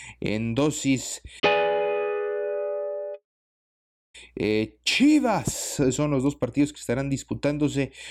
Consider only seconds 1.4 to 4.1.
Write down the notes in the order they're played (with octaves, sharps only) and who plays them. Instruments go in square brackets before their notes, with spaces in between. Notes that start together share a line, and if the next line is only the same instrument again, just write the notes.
[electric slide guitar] G#4 B4 D5 G#5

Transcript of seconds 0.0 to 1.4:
En dosis